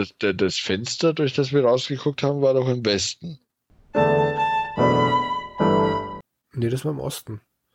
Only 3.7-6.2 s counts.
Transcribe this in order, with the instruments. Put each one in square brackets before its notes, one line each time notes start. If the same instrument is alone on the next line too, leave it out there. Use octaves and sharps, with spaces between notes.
[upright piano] E2 D3 A3 D4 [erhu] A5
[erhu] A5
[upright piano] F#1 E2 B2 A3 D4 [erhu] B5
[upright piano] G1 G2 E3 A3 [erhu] B5